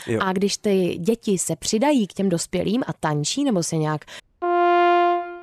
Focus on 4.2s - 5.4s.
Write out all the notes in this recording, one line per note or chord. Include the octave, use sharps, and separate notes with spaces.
F4